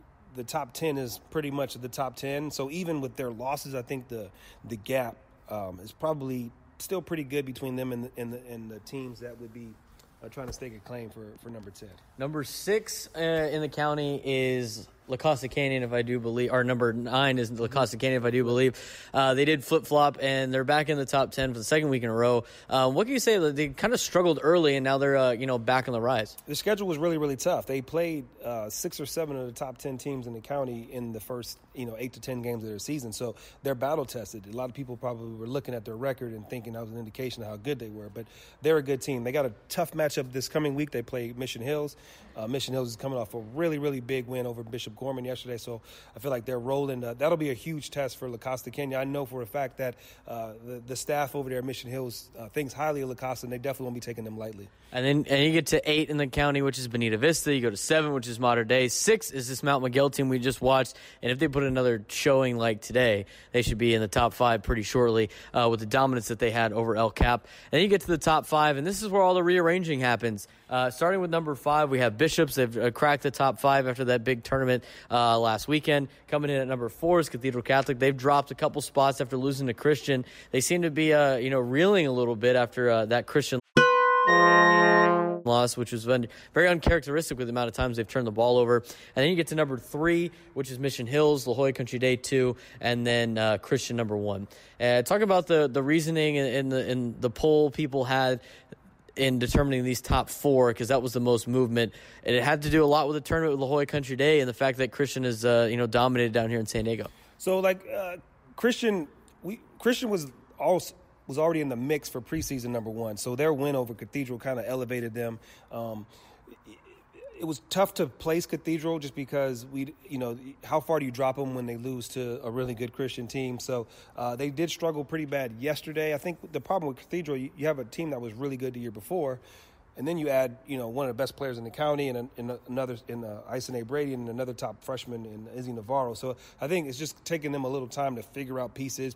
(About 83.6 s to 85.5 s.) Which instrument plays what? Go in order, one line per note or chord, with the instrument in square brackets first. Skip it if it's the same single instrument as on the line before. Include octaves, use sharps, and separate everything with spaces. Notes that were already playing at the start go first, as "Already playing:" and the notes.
[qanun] B4 [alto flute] C6
[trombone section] F3 G#3 [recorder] A#6